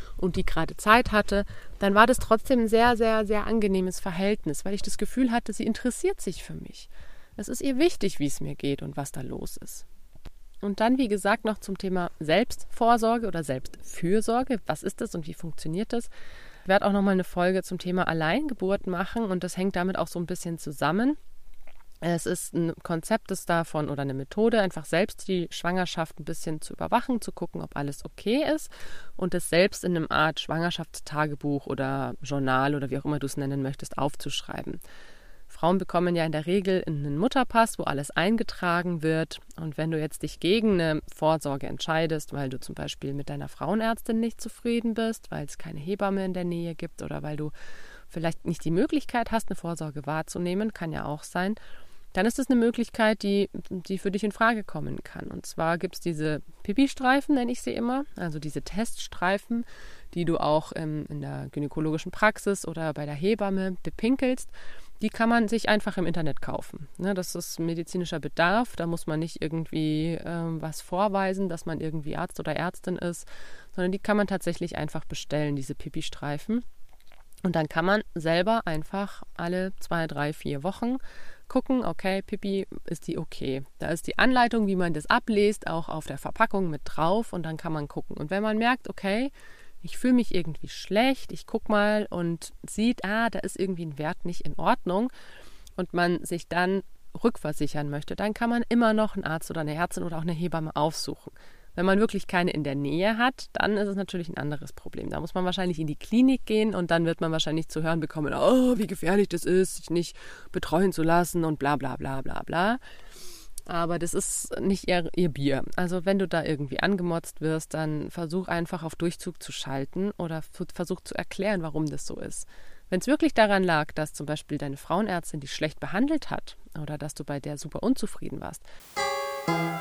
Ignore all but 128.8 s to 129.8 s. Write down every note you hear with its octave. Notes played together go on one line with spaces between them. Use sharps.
G4 G#4 C#5 B5 D6
E3 E4 G4 G#4 F5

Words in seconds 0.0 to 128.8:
und die gerade Zeit hatte, dann war das trotzdem ein sehr, sehr, sehr angenehmes Verhältnis, weil ich das Gefühl hatte, sie interessiert sich für mich. Es ist ihr wichtig, wie es mir geht und was da los ist. Und dann, wie gesagt, noch zum Thema Selbstvorsorge oder Selbstfürsorge. Was ist das und wie funktioniert das? Ich werde auch nochmal eine Folge zum Thema Alleingeburt machen und das hängt damit auch so ein bisschen zusammen. Es ist ein Konzept das davon oder eine Methode, einfach selbst die Schwangerschaft ein bisschen zu überwachen, zu gucken, ob alles okay ist und es selbst in einem Art Schwangerschaftstagebuch oder Journal oder wie auch immer du es nennen möchtest, aufzuschreiben. Frauen bekommen ja in der Regel einen Mutterpass, wo alles eingetragen wird. Und wenn du jetzt dich gegen eine Vorsorge entscheidest, weil du zum Beispiel mit deiner Frauenärztin nicht zufrieden bist, weil es keine Hebamme in der Nähe gibt oder weil du vielleicht nicht die Möglichkeit hast, eine Vorsorge wahrzunehmen, kann ja auch sein, dann ist es eine Möglichkeit, die, die für dich in Frage kommen kann. Und zwar gibt es diese Pipi-Streifen, nenne ich sie immer, also diese Teststreifen, die du auch ähm, in der gynäkologischen Praxis oder bei der Hebamme bepinkelst. Die kann man sich einfach im Internet kaufen. Ne, das ist medizinischer Bedarf. Da muss man nicht irgendwie ähm, was vorweisen, dass man irgendwie Arzt oder Ärztin ist, sondern die kann man tatsächlich einfach bestellen, diese Pipi-Streifen. Und dann kann man selber einfach alle zwei, drei, vier Wochen gucken, okay, Pipi, ist die okay. Da ist die Anleitung, wie man das abliest, auch auf der Verpackung mit drauf und dann kann man gucken. Und wenn man merkt, okay, ich fühle mich irgendwie schlecht, ich gucke mal und sieht, ah, da ist irgendwie ein Wert nicht in Ordnung und man sich dann rückversichern möchte, dann kann man immer noch einen Arzt oder eine Ärztin oder auch eine Hebamme aufsuchen. Wenn man wirklich keine in der Nähe hat, dann ist es natürlich ein anderes Problem. Da muss man wahrscheinlich in die Klinik gehen und dann wird man wahrscheinlich zu hören bekommen, oh, wie gefährlich das ist, sich nicht betreuen zu lassen und bla bla bla bla bla aber das ist nicht ihr, ihr Bier. Also wenn du da irgendwie angemotzt wirst, dann versuch einfach auf Durchzug zu schalten oder versuch zu erklären, warum das so ist. Wenn es wirklich daran lag, dass zum Beispiel deine Frauenärztin dich schlecht behandelt hat oder dass du bei der super unzufrieden warst,